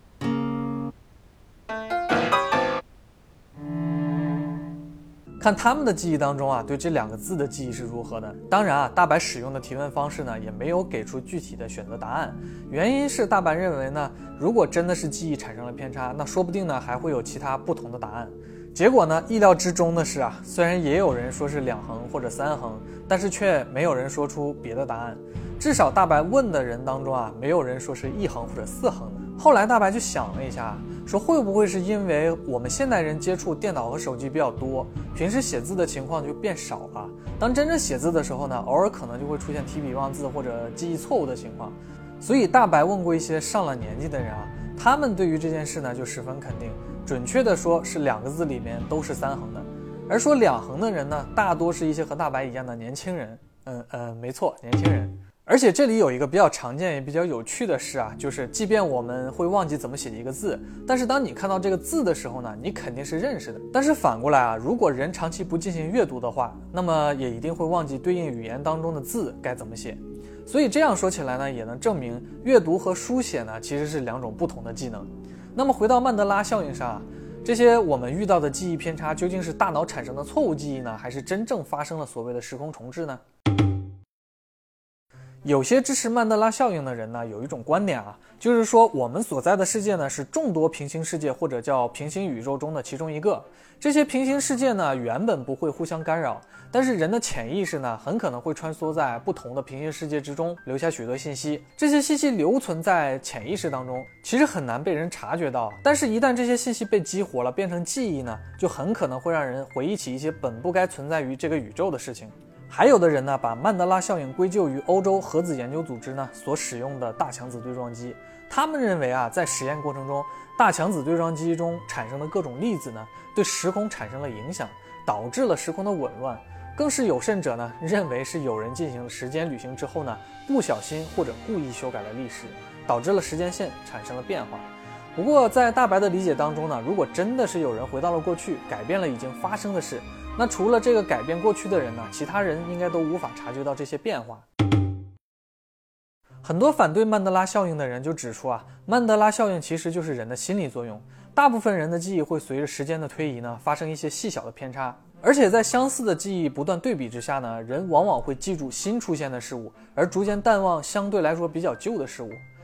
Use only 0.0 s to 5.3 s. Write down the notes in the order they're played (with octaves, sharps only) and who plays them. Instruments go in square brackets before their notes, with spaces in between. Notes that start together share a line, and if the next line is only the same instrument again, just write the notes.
[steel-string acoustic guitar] C#3 A#3
[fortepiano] A3
F4
G#1 A#2 E3 F3 A#3 F#5
G4 C#5 B5 D#6
G#1 B3 C4 A5 D6
[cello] D3 E3